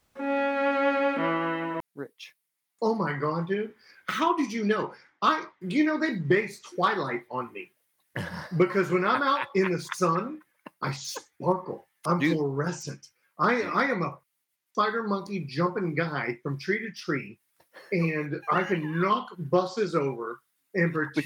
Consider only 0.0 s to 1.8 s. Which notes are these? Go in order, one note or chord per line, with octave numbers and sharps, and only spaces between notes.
C#4
E3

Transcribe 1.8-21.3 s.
Rich. Oh my god, dude! How did you know? I, you know, they based Twilight on me because when I'm out in the sun, I sparkle. I'm Dude. fluorescent. I, I am a spider monkey jumping guy from tree to tree, and I can knock buses over and protect.